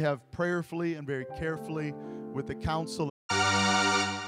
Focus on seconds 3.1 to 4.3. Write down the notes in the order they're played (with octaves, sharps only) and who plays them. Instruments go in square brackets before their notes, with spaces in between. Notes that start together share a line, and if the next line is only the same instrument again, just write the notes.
[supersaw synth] G2 F#5 A#5 D6 F6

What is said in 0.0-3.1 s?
have prayerfully and very carefully, with the council